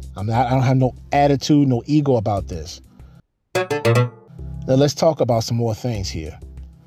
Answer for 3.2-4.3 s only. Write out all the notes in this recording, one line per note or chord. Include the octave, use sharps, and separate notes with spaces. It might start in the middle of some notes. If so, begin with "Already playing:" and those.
F#3
D3
A#2
B2